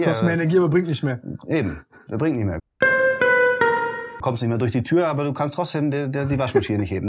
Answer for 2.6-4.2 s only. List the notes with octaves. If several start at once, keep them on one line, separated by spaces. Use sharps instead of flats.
C5
B4
A#4